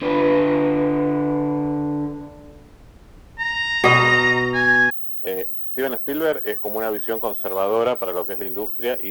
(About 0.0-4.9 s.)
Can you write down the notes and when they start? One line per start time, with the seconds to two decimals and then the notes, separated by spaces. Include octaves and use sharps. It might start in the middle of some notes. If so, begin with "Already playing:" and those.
0.02 D3 B4
3.39 A#5
3.84 B2 D#5
4.54 G#5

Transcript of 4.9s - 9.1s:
eh, Steven Spielberg es como una visión conservadora para lo que es la industria y